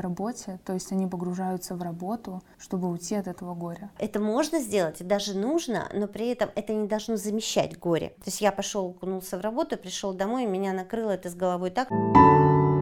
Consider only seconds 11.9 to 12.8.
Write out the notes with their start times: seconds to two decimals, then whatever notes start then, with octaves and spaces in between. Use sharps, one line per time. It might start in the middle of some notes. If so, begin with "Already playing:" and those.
Already playing: A2 E3 G3 A5
12.15 F#2 D3 F#3 A5 B5